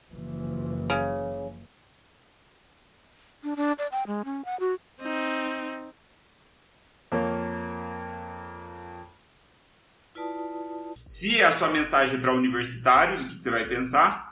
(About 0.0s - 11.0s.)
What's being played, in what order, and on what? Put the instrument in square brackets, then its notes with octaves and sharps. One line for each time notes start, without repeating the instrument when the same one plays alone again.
[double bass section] F#1 E3 F3
[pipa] C#3
[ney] D4
D4
D5
G5
G#3
C#4
F#5
F#4
[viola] C4 D#4
[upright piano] F2 A#3 A#4 C#5
[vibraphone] E4 F4 B4 D5 A5 D#6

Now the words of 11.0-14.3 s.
Se a sua mensagem é para universitários, o que você vai pensar?